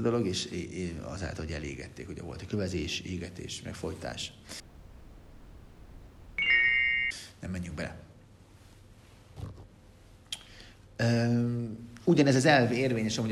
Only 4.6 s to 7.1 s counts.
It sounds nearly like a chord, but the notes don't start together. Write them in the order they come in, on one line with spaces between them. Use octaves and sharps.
C#7 F7 C7 A#6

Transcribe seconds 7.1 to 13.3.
Nem menjünk bele. Ugyanez az elv érvényes, amúgy